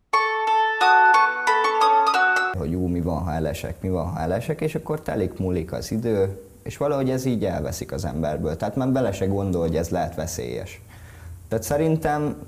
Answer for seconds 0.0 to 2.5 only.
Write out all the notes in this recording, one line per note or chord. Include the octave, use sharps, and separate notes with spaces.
A4 C#6
A4
F#4 D#6
B3 C#6
A4 B5
C#6
C#4 D#6
D#6
F#4 E6
E6